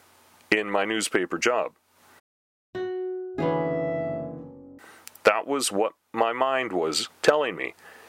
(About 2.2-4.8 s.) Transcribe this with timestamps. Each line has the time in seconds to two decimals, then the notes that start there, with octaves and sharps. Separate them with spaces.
2.75 F#4
3.38 F#1 D3 E3 B3 C#4 G#4 E5